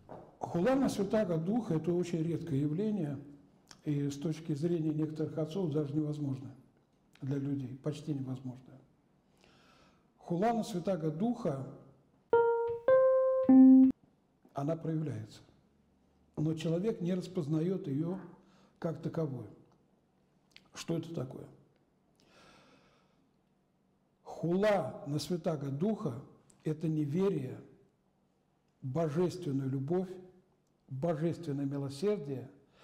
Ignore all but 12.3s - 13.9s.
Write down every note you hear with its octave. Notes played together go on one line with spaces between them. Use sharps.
A#4
C5
C4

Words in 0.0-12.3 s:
Хула Святаго Духа– это очень редкое явление, и с точки зрения некоторых отцов даже невозможно для людей, почти невозможно. Хула Святаго Духа,